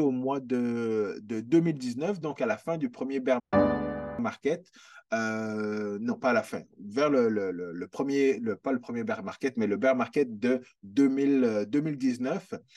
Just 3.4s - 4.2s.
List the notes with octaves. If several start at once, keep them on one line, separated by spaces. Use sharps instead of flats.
D2 D3 G#3 B3 D4 D5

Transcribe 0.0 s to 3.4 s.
au mois de, de 2019, donc à la fin du premier bear